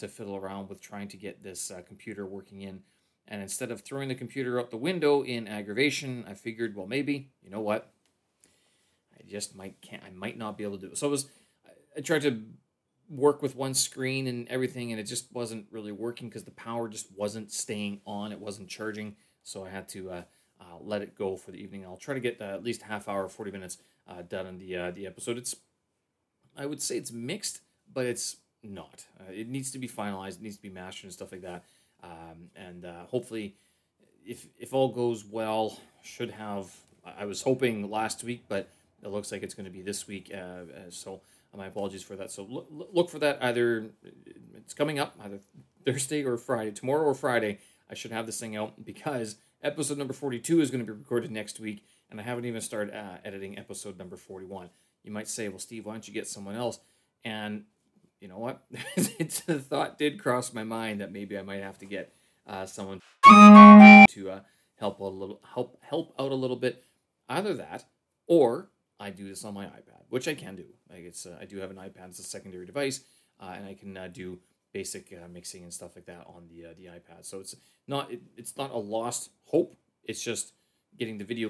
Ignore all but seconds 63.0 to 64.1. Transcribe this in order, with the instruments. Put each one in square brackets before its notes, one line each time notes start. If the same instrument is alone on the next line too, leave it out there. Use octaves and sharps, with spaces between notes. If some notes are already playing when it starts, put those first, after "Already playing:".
[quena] C#6
[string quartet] G#3 [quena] D#6
[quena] C#6
G5